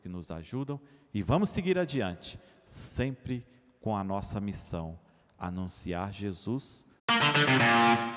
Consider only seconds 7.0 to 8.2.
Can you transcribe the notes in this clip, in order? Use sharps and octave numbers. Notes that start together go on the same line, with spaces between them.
A#3
D3
D3
C3
A#2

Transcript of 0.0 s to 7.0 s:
que nos ajudam e vamos seguir adiante, sempre com a nossa missão, anunciar Jesus,